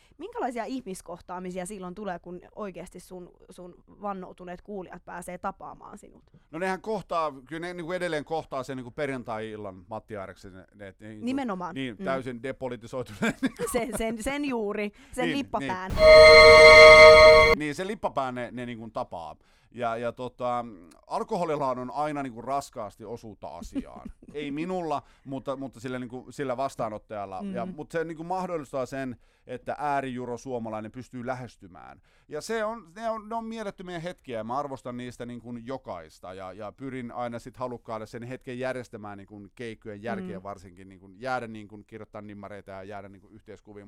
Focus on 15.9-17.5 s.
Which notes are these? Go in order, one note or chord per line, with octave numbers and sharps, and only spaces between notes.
A#4 D#5 C#6 C7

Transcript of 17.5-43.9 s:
Niin, niin, sen lippapään ne, ne niin kuin tapaa. Ja, ja tota, alkoholillahan on aina niin kuin raskaasti osuutta asiaan. Ei minulla, mutta, mutta sillä, niin kuin, sillä vastaanottajalla. Mm. Ja, mutta se niin kuin mahdollistaa sen, että äärijuro suomalainen pystyy lähestymään. Ja se on, ne, on, ne on mielettömiä hetkiä ja mä arvostan niistä niin kuin jokaista. Ja, ja pyrin aina sit halukkaille sen hetken järjestämään niin kuin keikkojen jälkeen mm. varsinkin niin kuin jäädä niin kuin kirjoittaa nimmareita ja jäädä niin kuin yhteiskuviin.